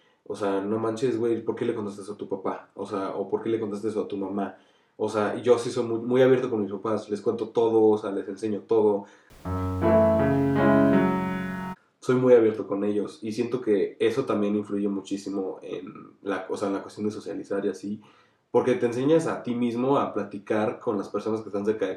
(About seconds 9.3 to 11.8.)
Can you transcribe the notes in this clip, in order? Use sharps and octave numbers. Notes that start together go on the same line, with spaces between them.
F#2
E3 A3 E4
C#3
G#3 C#4 E4
F#3